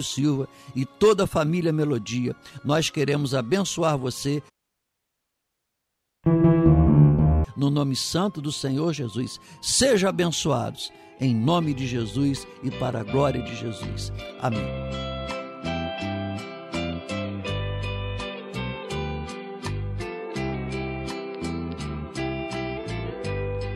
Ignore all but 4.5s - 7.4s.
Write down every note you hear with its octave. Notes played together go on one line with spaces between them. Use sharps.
E3
E3
D#2
D2
D#2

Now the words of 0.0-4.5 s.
Silva e toda a família Melodia. Nós queremos abençoar você